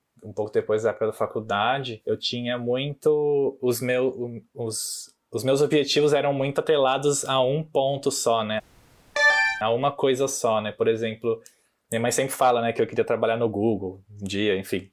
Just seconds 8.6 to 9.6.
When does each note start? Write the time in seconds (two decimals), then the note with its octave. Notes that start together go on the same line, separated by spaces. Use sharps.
9.16 D5 A5
9.30 G5